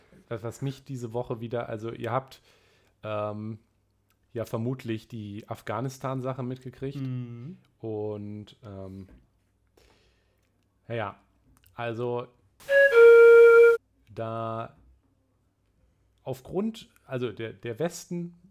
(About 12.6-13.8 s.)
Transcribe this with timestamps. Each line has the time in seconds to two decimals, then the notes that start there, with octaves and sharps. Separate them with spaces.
12.69 C#5
12.91 A#4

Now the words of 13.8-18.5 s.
da aufgrund, also der, der Westen